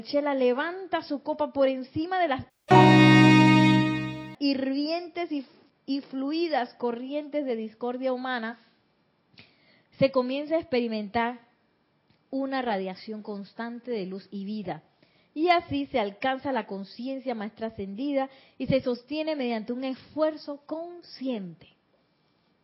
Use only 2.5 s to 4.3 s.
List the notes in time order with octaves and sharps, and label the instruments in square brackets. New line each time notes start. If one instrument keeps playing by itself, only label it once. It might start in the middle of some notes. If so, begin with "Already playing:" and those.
[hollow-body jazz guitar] C2 [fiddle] D#4 [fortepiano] F#4 A#5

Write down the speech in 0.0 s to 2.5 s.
Chela levanta su copa por encima de las